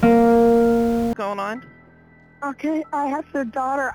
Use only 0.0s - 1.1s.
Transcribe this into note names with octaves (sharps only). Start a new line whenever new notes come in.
A#3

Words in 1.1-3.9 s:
going on? Okay, I have their daughter.